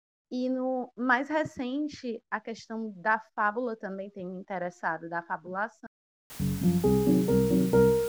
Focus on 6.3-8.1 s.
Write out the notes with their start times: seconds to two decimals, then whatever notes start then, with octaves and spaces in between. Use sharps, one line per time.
6.40 F#1
6.61 F#2 F3
6.84 C2 G#4
7.06 C3 D#3 F#3
7.28 C2 A#4
7.50 C3 D#3 F#3
7.72 C2 A#4